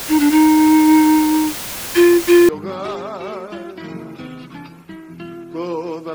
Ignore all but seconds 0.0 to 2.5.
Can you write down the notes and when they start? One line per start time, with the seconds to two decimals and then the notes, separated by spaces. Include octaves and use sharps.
0.09 D#4
0.20 D4
0.31 D#4
1.95 F4
2.27 F4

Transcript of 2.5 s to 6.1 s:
hogar. Todas